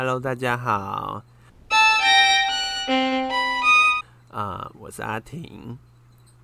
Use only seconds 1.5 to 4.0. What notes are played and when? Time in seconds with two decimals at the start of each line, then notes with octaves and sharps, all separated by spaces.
1.71 A5 E6
2.01 G5 A#6
2.50 F#6
2.88 C4
3.31 B5
3.64 D#6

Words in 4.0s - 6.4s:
啊，我是阿婷。